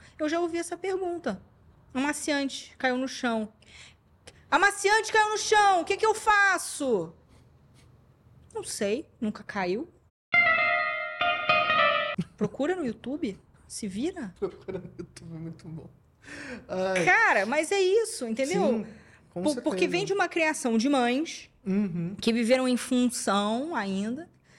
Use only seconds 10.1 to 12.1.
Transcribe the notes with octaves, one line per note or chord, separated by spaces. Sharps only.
F5
E5
D#5 F5
D#5 F5
D#5 F5
D#5
D5 E5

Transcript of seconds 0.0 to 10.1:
Eu já ouvi essa pergunta. Amaciante caiu no chão. Amaciante caiu no chão, o que, que eu faço? Não sei, nunca caiu.